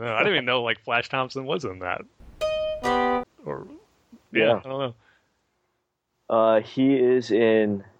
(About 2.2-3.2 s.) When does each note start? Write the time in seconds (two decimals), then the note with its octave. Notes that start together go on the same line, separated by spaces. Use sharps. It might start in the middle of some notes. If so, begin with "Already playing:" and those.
2.41 D#5
2.84 B3 C4 G4 D5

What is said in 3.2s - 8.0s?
Or yeah, Yeah. I don't know. Uh, he is in